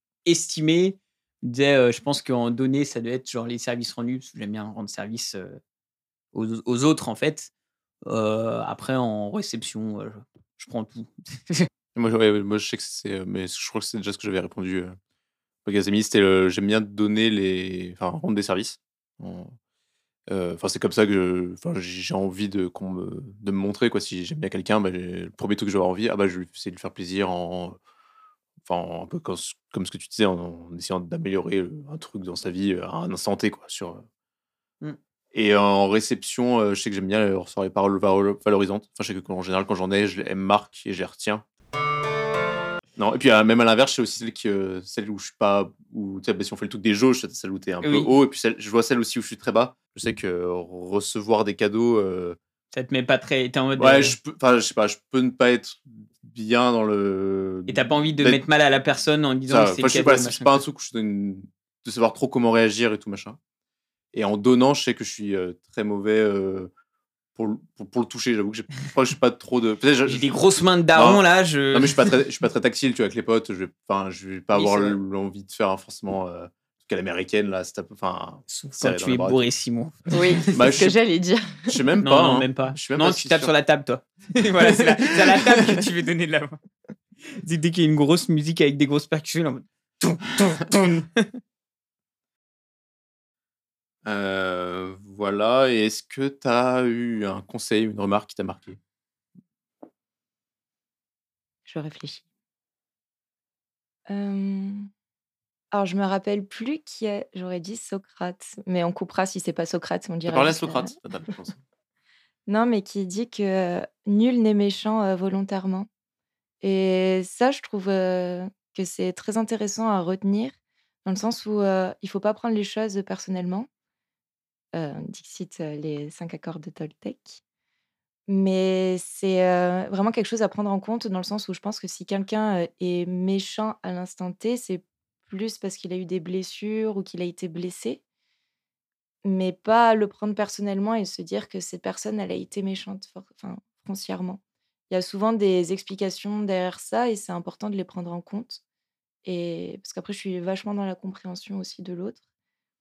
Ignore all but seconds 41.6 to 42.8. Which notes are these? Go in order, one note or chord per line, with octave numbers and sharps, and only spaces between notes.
D3
A3
F3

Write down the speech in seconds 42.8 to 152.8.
Non, et puis même à l'inverse, c'est aussi celle, qui, euh, celle où je suis pas. Où, tu sais, bah, si on fait le truc des jauges, c'est celle où tu es un peu haut. Et puis celle- je vois celle aussi où je suis très bas. Je sais que euh, recevoir des cadeaux. euh, ça te met pas très. T'es en mode. ouais, je peux. Je sais pas, je peux ne pas être bien dans le. Et t'as pas envie de mettre mal à la personne en disant Ça, que c'est je suis cadeau, pas, c'est pas un truc où je donne de savoir trop comment réagir et tout machin. Et en donnant, je sais que je suis euh, très mauvais euh, pour, le- pour, pour le toucher. J'avoue que je crois que j'ai pas trop de. J'ai des grosses mains de daron, Non. là, je- Non, mais je suis pas très, je suis pas très tactile, tu vois, avec les potes. Je vais, je vais pas Oui, avoir l'envie de faire forcément. Euh, qu'à l'américaine là, c'est un peu- enfin. Quand tu es bourré. Simon. Oui, c'est Bah, ce je que sais- j'allais dire. Je sais même Non, pas. non, hein. même pas. Je même non, pas tu si tapes sûr. sur la table, toi. voilà, c'est la- c'est à la table que tu veux donner de la voix. C'est Dès qu'il y a une grosse musique avec des grosses percussions, en mode. Euh, voilà. Et est-ce que tu as eu un conseil, une remarque qui t'a marqué? Je réfléchis. Euh, Alors, je me rappelle plus qui est. J'aurais dit Socrate, mais on coupera si c'est pas Socrate. On T'as dira parlé à juste, euh, Socrate t'as- je pense. Non, mais qui dit que nul n'est méchant euh, volontairement. Et ça, je trouve euh, que c'est très intéressant à retenir, dans le sens où euh, il faut pas prendre les choses personnellement. Euh, Dixit, euh, les cinq accords de Toltec. Mais c'est euh, vraiment quelque chose à prendre en compte, dans le sens où je pense que si quelqu'un euh, est méchant à l'instant T, c'est plus parce qu'il a eu des blessures ou qu'il a été blessé mais pas le prendre personnellement et se dire que cette personne, elle a été méchante, for- enfin, foncièrement. Il y a souvent des explications derrière ça et c'est important de les prendre en compte. Et parce qu'après, je suis vachement dans la compréhension aussi de l'autre.